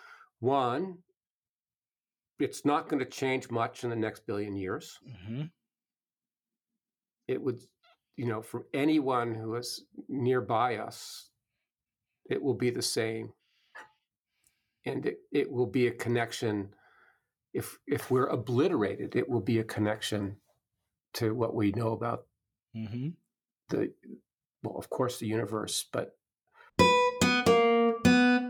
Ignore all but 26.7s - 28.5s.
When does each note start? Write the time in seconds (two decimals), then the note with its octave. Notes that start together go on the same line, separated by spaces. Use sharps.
26.79 B4
27.21 B3
27.46 A#3
28.05 B3